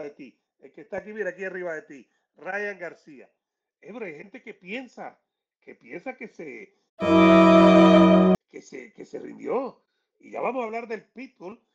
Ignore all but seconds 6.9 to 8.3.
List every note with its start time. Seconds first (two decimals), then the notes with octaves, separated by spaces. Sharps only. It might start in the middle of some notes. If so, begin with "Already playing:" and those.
7.02 F#2 E4 D#5 E5 D6